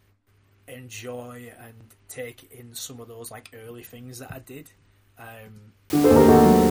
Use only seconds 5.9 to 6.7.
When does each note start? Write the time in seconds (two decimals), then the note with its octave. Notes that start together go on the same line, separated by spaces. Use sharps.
5.93 D3
6.04 A4 C5
6.11 D#2
6.16 G4 A#4
6.28 D#2 F#4 A4
6.46 F#3